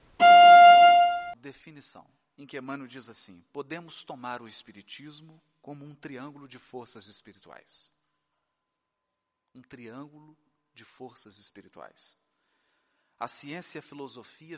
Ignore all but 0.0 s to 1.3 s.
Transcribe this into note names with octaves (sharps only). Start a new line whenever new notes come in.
F5